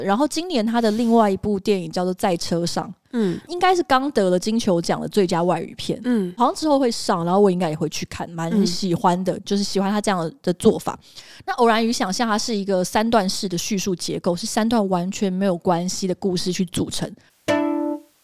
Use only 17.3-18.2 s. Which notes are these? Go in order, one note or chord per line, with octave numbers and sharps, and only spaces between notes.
D4 E4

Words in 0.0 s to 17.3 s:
然后今年他的另外一部电影叫做《在车上》，嗯，应该是刚得了金球奖的最佳外语片，嗯，好像之后会上，然后我应该也会去看，蛮喜欢的，就是喜欢他这样的做法。那偶然与想象，它是一个三段式的叙述结构，是三段完全没有关系的故事去组成，